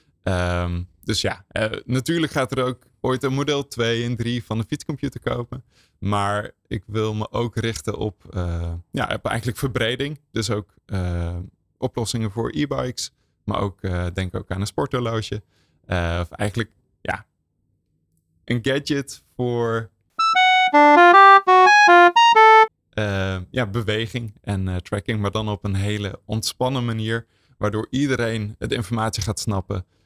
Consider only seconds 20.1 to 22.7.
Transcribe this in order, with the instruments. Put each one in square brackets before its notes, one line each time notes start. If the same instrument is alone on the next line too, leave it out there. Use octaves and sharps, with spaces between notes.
[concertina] E6
F#5
D4
F4
G4
F#4
G#5
F4
A#5
A4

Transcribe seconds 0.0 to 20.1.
Ehm, dus ja, eh, natuurlijk gaat er ook ooit een model 2 en 3 van de fietscomputer kopen. Maar ik wil me ook richten op, eh, ja, eigenlijk verbreding. Dus ook eh, oplossingen voor e-bikes. Maar ook, eh, denk ook aan een sporthorloge. Eh, of eigenlijk, ja, een gadget voor